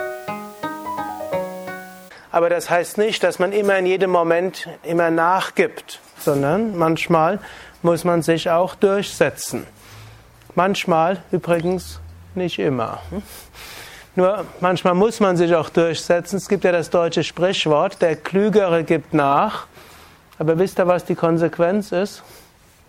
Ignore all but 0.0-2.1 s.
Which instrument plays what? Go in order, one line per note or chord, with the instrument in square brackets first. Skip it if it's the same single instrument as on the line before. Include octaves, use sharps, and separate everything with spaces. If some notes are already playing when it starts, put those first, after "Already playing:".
Already playing: [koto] F#4 [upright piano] D#5
[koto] G#3
D#4
[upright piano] B5
[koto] D#4 [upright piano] G#5
[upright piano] F#5
D#5
[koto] F#3 [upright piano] C#5
[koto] F#4